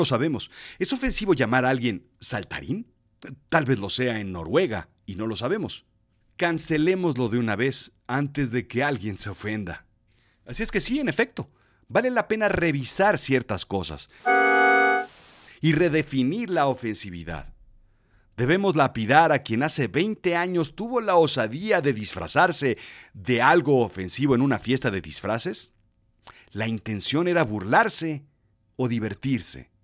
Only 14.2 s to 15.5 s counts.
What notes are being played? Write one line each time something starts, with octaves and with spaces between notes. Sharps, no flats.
A#3 B3 C#4 G4 G#4 F#5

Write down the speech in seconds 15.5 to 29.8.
y redefinir la ofensividad. ¿Debemos lapidar a quien hace 20 años tuvo la osadía de disfrazarse de algo ofensivo en una fiesta de disfraces? La intención era burlarse o divertirse.